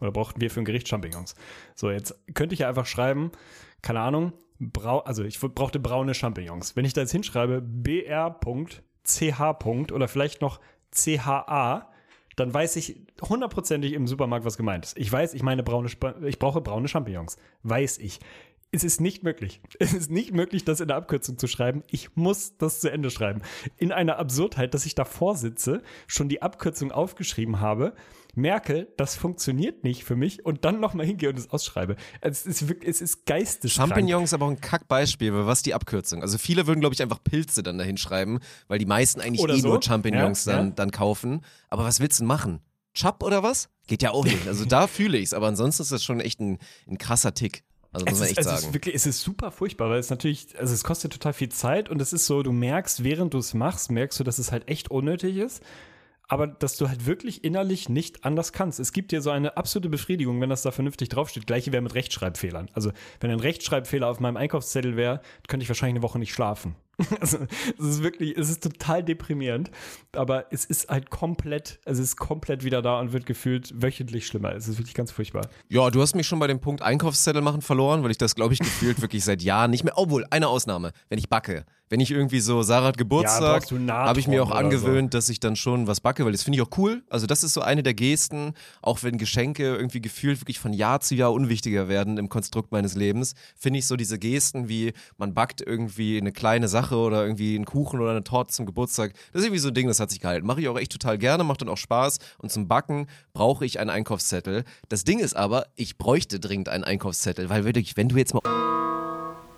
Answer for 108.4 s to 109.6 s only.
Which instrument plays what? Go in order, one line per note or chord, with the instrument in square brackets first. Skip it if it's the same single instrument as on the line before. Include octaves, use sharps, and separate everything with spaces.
[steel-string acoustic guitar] E3 A#3 [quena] C#6 [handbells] D#6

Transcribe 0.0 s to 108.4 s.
Oder brauchten wir für ein Gericht Champignons. So, jetzt könnte ich ja einfach schreiben, keine Ahnung, brau also ich brauchte braune Champignons. Wenn ich da jetzt hinschreibe, br.ch. oder vielleicht noch CHA, dann weiß ich hundertprozentig im Supermarkt, was gemeint ist. Ich weiß, ich meine braune, ich brauche braune Champignons. Weiß ich es ist nicht möglich. Es ist nicht möglich, das in der Abkürzung zu schreiben. Ich muss das zu Ende schreiben. In einer Absurdheit, dass ich davor sitze, schon die Abkürzung aufgeschrieben habe, merke, das funktioniert nicht für mich und dann nochmal hingehe und es ausschreibe. Es ist wirklich, es ist geisteskrank. Champignons ist aber auch ein Kackbeispiel, weil was die Abkürzung? Also viele würden, glaube ich, einfach Pilze dann dahin schreiben, weil die meisten eigentlich Oder eh so. nur Champignons Ja, dann, ja. dann kaufen. Aber was willst du denn machen? Chap oder was? Geht ja auch nicht. Also da fühle ich's, aber ansonsten ist das schon echt ein, ein krasser Tick. Also muss Es man ist, echt es sagen. ist wirklich, es ist super furchtbar, weil es natürlich, also es kostet total viel Zeit und es ist so, du merkst, während du es machst, merkst du, dass es halt echt unnötig ist. Aber dass du halt wirklich innerlich nicht anders kannst. Es gibt dir so eine absolute Befriedigung, wenn das da vernünftig draufsteht. Gleiche wäre mit Rechtschreibfehlern. Also, wenn ein Rechtschreibfehler auf meinem Einkaufszettel wäre, könnte ich wahrscheinlich eine Woche nicht schlafen. Also, es ist wirklich, es ist total deprimierend. Aber es ist halt komplett, also es ist komplett wieder da und wird gefühlt wöchentlich schlimmer. Es ist wirklich ganz furchtbar. Ja, du hast mich schon bei dem Punkt Einkaufszettel machen verloren, weil ich das, glaube ich, gefühlt wirklich seit Jahren nicht mehr. Obwohl, eine Ausnahme, wenn ich backe. Wenn ich irgendwie so, Sarah hat Geburtstag, Natron habe ich mir auch angewöhnt, dass ich dann schon was backe, weil das finde ich auch cool. Also das ist so eine der Gesten, auch wenn Geschenke irgendwie gefühlt wirklich von Jahr zu Jahr unwichtiger werden im Konstrukt meines Lebens, finde ich so diese Gesten wie, man backt irgendwie eine kleine Sache oder irgendwie einen Kuchen oder eine Torte zum Geburtstag. Das ist irgendwie so ein Ding, das hat sich gehalten. Mache ich auch echt total gerne, macht dann auch Spaß. Und zum Backen brauche ich einen Einkaufszettel. Das Ding ist aber, ich bräuchte dringend einen Einkaufszettel, weil wirklich, wenn du jetzt mal